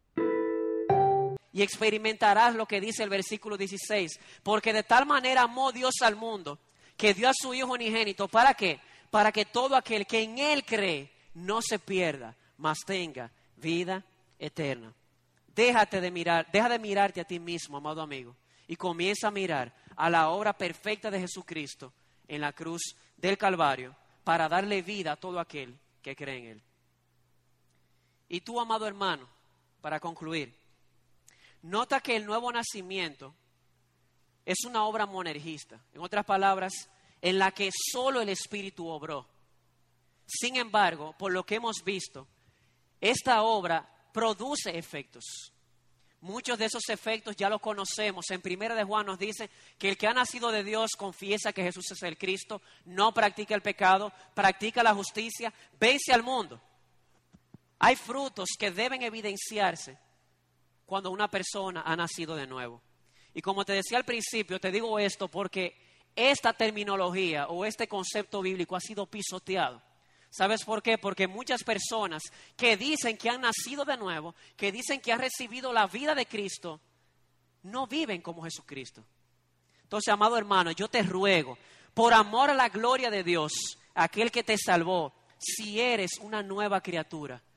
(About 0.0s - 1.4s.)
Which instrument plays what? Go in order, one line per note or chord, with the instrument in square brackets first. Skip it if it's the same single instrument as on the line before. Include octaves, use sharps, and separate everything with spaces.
[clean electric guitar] E4 A4 B4
[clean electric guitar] C#3 [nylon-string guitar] G4 [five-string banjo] G5